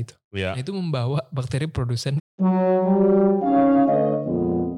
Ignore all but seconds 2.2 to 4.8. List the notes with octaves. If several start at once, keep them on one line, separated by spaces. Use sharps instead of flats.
F#3
F#3 G3
G#1 C#4 F5
D3 A3 B4 C#5 D#5
F2 A#2 G#3 B3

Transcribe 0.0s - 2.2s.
gitu. Ya. Nah, itu membawa bakteri produsen